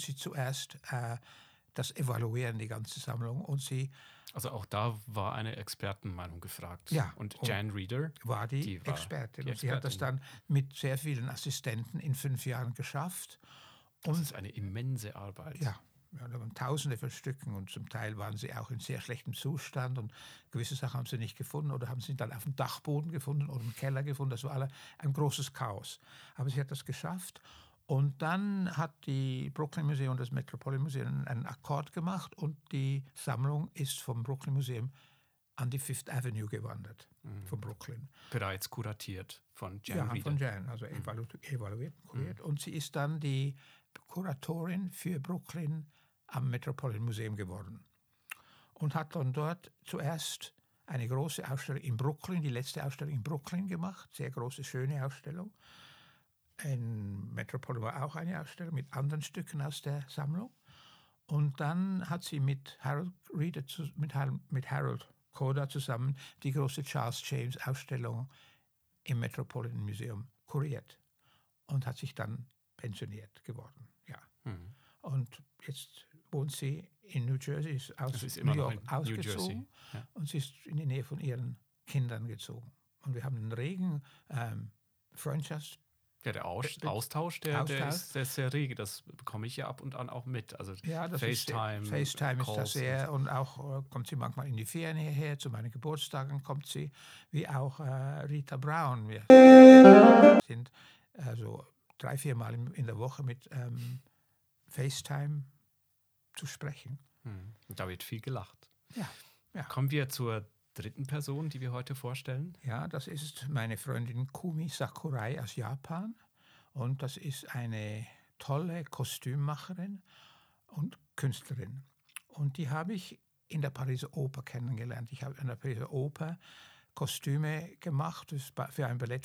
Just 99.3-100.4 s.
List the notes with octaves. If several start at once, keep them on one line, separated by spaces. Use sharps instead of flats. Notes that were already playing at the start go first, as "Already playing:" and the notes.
Already playing: C4
G3
G#3
A#3
D4